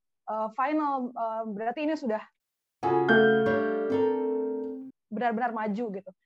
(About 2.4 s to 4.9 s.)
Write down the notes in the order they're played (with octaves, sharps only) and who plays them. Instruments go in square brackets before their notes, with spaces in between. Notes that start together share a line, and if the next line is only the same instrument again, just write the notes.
[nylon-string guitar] C#3 F#4 A4 [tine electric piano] F4 [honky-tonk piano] G#5
[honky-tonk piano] A3 G6 [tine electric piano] F5 F6
[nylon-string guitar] G3 D4 C#5
[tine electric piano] C4 [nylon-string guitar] D4 A4 A#4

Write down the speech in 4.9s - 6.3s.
benar-benar maju gitu.